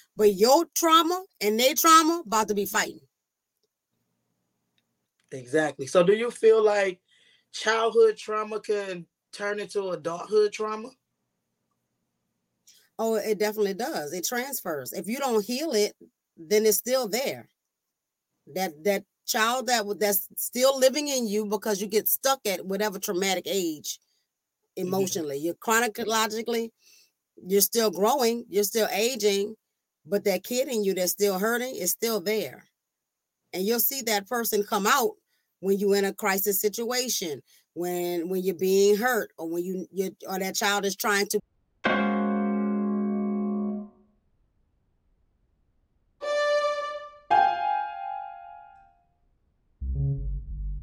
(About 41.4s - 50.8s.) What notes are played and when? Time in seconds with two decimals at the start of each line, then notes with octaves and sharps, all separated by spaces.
41.85 G#3 A#3 C#4 F#4 C5
46.23 D5
47.30 F5 G5 G#5 G6
49.81 C2
49.95 C#3
50.17 G1
50.50 G1